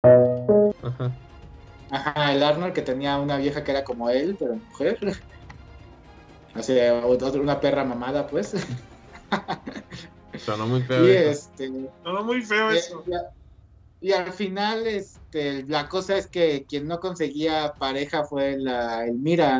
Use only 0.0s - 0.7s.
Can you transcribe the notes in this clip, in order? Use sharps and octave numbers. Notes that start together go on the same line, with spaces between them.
B2 D#5
G#3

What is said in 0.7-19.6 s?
Ajá. Ajá, el Arnold que tenía una vieja que era como él, pero mujer. O sea, otra- una perra mamada, pues. Sonó muy feo. Y eso. este. No, muy feo Y, eso. y al final, este, la cosa es que quien no conseguía pareja fue la Elmira,